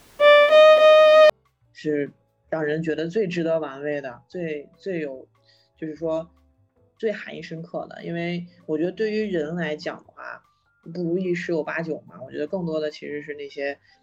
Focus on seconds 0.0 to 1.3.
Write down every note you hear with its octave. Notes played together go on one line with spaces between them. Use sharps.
D5
D#5
D#5